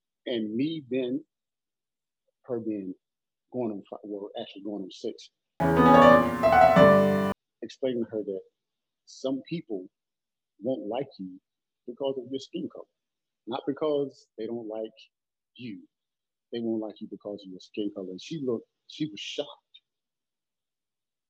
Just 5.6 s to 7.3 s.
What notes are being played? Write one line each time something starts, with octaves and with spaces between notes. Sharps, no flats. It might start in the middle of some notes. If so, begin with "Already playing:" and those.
Already playing: E2 C#3 E3 C#4
B3
C#4
C#5
D5
A#2
E5
F#5
E5
G2 D3 D5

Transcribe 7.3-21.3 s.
explaining to her that some people won't like you because of your skin color, not because they don't like you. They won't like you because of your skin color. And she looked, she was shocked.